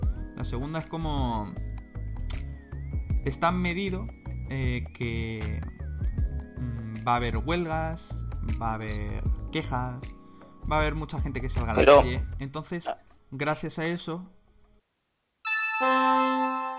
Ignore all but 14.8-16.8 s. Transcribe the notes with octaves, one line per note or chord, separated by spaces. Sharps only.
A5 E6
C4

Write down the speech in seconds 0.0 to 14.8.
La segunda es como. Está medido eh, que mm, va a haber huelgas, va a haber quejas, va a haber mucha gente que salga a la Pero- calle. Entonces, gracias a eso,